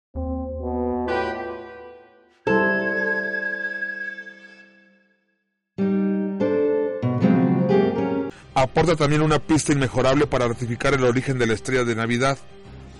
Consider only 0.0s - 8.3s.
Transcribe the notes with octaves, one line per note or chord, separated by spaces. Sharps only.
D#2 C4
B2 B3
A2 F4 G4 B4
G3 E4 A4 C5 G#6
G3 D#4
D4 A4 C5
B2
C#3 F3 F#3 G#3 C4
F#2 A#3 G4 G#4
C#4 A#4